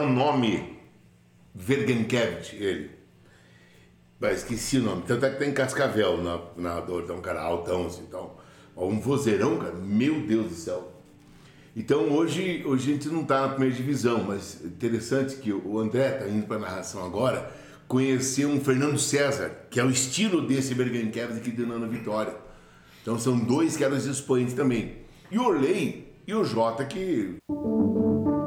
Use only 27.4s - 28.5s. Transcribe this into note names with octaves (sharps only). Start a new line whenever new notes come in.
D4
A3
G2
A3
D3
D4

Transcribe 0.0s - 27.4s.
o nome. Vergenkevich, ele. Mas esqueci o nome. Tanto é que tem Cascavel na, na dor, então um cara altão assim, então um vozeirão, cara, meu Deus do céu. Então hoje, hoje a gente não está na primeira divisão, mas interessante que o André está indo para a narração agora, conhecer um Fernando César, que é o estilo desse Bergenkeves aqui de Nano Vitória. Então são dois que eram os expoentes também. E o Orley e o Jota que